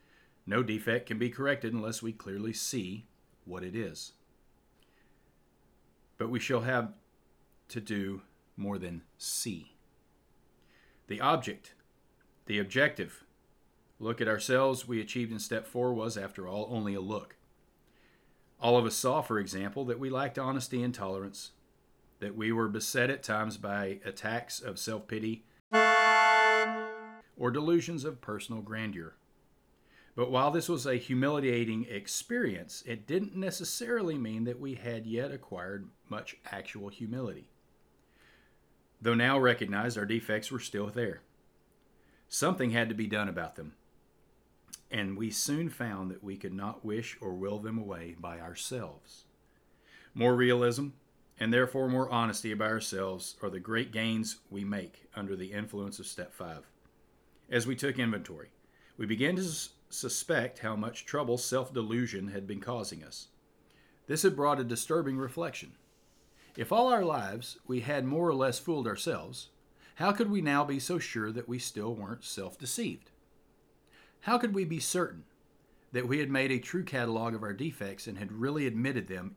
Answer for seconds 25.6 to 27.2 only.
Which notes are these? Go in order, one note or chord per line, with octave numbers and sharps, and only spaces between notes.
A3 F5 A5 C#6 F#6